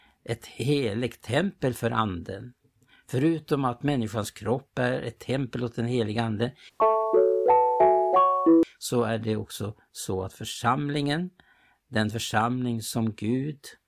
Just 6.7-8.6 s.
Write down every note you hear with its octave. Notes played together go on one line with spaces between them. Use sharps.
A4 E5 A5 C#6
F#4 A4 C#5
B4 F#5 A5
F#4 A4 E5 G#5
C#5 F#5 C#6
E4 B4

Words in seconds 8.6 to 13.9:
så är det också så att församlingen, den församling som Gud